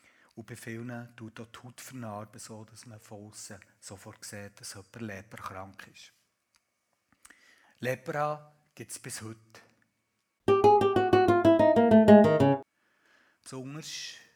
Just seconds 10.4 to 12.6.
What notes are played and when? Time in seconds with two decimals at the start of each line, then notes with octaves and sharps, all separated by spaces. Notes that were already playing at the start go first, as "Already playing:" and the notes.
10.48 G4
10.64 G#4
10.81 G4
10.96 F#4
11.13 F#4
11.28 F4
11.45 E4
11.59 D#4
11.76 A#3
11.91 A3
12.08 G#3
12.24 D#3
12.40 C#3